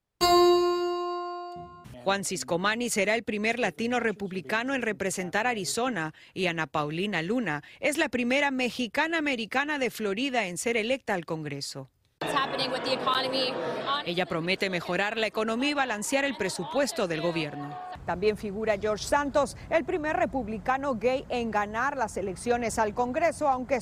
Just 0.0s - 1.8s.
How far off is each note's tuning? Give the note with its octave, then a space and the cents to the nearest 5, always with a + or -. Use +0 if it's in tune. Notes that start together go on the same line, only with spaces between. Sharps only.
F4 +15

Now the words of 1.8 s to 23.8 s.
Juan Ciscomani será el primer latino republicano en representar Arizona y Ana Paulina Luna es la primera mexicana americana de Florida en ser electa al Congreso. Ella promete mejorar la economía y balancear el presupuesto del gobierno. También figura George Santos, el primer republicano gay en ganar las elecciones al Congreso, aunque